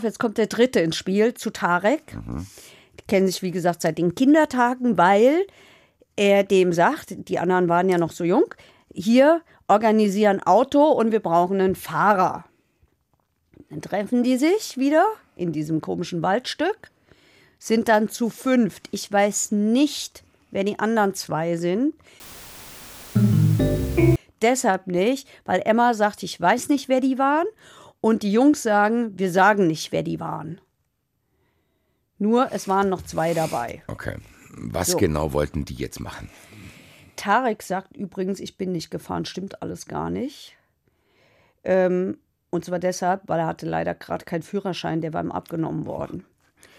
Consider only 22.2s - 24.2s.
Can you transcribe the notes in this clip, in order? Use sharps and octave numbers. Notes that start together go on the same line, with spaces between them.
A#2 G3 G#3
A2 D#3
G1 C4 D5
C2
B1 C3 E4 F4